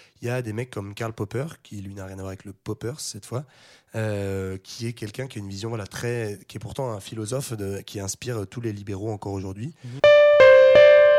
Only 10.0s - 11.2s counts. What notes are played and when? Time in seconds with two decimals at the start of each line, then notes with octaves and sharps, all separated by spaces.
10.04 D5
10.40 C5
10.75 D5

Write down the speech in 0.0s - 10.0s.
Il y a des mecs comme Karl Popper, qui lui n'a rien à voir avec le Poppers cette fois, euh, qui est quelqu'un qui a une vision voilà très, qui est pourtant un philosophe de, qui inspire tous les libéraux encore aujourd'hui.